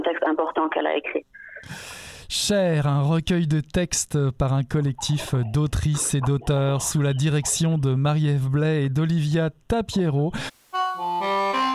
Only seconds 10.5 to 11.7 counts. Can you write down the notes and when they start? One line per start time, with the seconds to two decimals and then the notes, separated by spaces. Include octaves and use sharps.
10.74 F#4
10.97 F3
11.21 G3
11.53 C4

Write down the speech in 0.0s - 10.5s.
texte important qu'elle a écrit. Cher, un recueil de textes par un collectif d'autrices et d'auteurs sous la direction de Marie-Ève Blais et d'Olivia Tapiero,